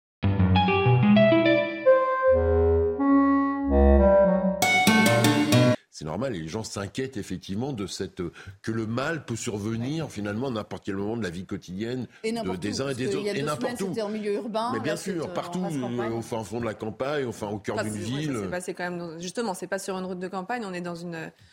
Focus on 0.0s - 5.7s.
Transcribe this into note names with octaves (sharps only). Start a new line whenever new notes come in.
G2
F#2
G#5
G4
B2
G#3
E5
E4
D5
C5
E2
C#4
C#2
G3
F#3
F#5
A3
A#2
D3
B2